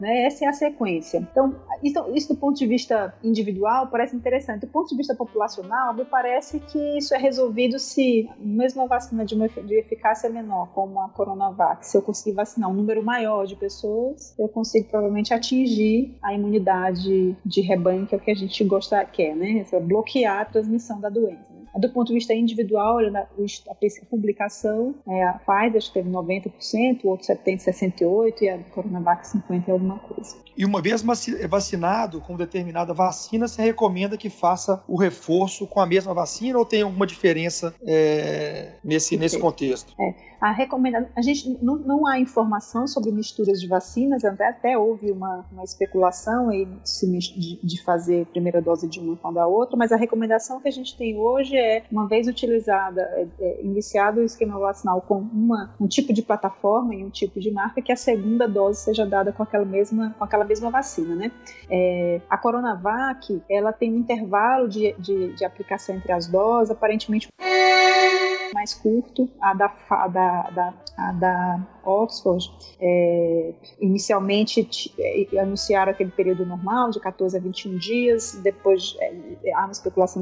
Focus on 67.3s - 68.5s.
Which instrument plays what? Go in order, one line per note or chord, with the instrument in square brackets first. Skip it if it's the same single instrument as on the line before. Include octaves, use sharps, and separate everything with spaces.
[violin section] F#4 D5 B6 C#7